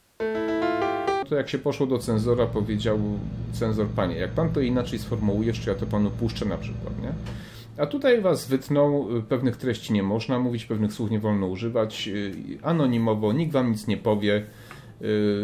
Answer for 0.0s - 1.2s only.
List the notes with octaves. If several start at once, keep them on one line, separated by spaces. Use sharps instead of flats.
A3
E4
E4
F4
G4
G4